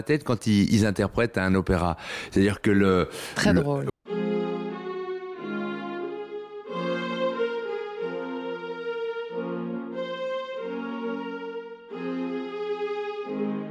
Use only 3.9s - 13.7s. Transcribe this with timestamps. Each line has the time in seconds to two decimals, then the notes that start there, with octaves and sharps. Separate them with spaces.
4.07 F3 G#3 C4 G#4
4.72 F#4
5.38 D#3 G#3 C#4 F4
6.03 G#4
6.69 F3 A#3 C#4 C5
7.35 A#4
7.68 G#4
8.00 F3 C4 A#4
9.30 F3 A#3 C#4
9.96 C5
10.61 F#3 A#3 C#4 A#4
11.92 F3 C4 G#4
13.23 D#3 G#3 C4